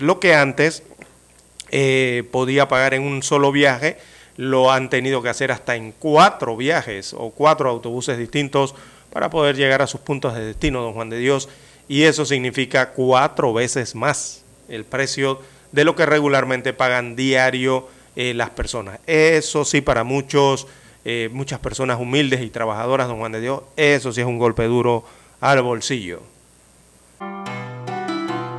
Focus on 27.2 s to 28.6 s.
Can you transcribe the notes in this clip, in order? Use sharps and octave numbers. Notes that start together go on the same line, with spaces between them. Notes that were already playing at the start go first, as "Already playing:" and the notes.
Already playing: G3 F4
B2
G3 F#4
E4
B2 F4